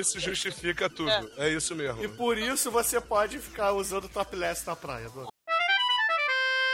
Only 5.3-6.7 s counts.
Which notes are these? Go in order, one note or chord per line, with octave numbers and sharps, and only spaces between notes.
E5
F5
G5
B5
B5
A5
E5
D5
C5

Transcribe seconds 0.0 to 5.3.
Isso justifica tudo. É, isso mesmo. E por isso você pode ficar usando topless na praia, Douglas.